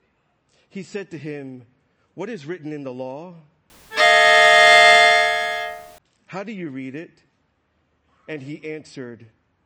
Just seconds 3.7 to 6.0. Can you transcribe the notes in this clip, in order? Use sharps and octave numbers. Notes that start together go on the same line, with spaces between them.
A4 D#5 F5 G#6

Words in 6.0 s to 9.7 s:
How do you read it? And he answered,